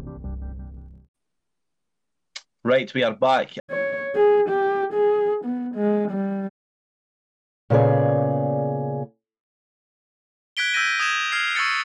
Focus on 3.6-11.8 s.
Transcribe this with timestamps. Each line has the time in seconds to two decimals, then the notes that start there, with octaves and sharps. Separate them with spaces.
3.71 C#5
4.15 G#4
4.49 G4
4.93 G#4
5.45 B3
5.75 G#3
6.11 G3
7.70 A#2 C#3 B3 G#4 D5
10.57 F#6 G#6 B6 D7 G7
10.74 E6 G6 G#6 A#6 D#7
11.00 D#6 G#6 E7 F7
11.32 F6 G#6 C7
11.55 C#6 E6 G#6 A6 C#7